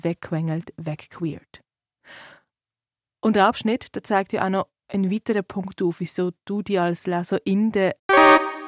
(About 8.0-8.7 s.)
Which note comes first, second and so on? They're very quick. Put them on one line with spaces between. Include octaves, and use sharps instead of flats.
G4 C#5 D#4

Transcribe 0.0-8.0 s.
wegquengelt, wegqueert. Und der Abschnitt, der zeigt ja auch noch ein weiterer Punkt auf, wieso du dir als Leser in der